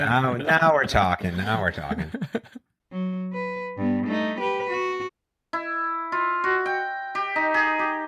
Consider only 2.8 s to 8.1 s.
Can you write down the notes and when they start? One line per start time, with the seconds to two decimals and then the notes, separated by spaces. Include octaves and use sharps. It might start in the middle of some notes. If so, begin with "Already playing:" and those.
2.92 F#3
3.33 B4
3.77 G2 B3
4.07 A3 D#4
4.40 G4 B4
4.70 F#4
5.53 E4
6.12 F4
6.44 F#4
6.66 G5
7.15 G4
7.36 D#4
7.54 G#4
7.79 G4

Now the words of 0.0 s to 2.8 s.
Now now we're talking. Now we're talking.